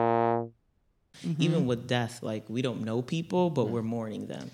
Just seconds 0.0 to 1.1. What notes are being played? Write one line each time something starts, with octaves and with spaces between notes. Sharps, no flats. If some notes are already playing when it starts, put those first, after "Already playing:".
Already playing: A#2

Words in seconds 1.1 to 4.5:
Mm-hmm. Even with death, like we don't know people, but we're mourning them.